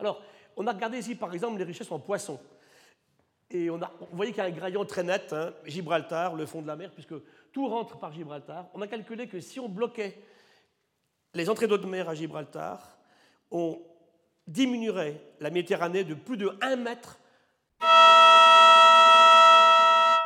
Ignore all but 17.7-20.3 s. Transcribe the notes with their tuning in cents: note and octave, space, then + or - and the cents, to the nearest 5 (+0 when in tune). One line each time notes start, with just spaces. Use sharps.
E5 +0 A#5 +30